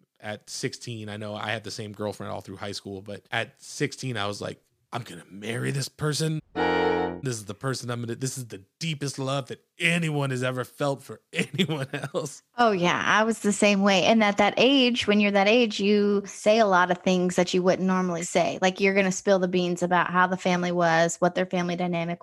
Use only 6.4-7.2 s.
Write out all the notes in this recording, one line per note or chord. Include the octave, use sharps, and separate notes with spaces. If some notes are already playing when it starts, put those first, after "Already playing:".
F2 D#4 A4 A#4 F#5 G#5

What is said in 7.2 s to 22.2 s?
This is the person I'm gonna. This is the deepest love that anyone has ever felt for anyone else. Oh yeah, I was the same way. And at that age, when you're that age, you say a lot of things that you wouldn't normally say. Like you're gonna spill the beans about how the family was, what their family dynamic